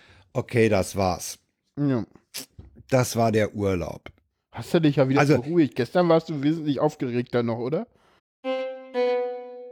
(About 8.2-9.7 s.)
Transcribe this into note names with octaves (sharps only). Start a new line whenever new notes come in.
C4
B3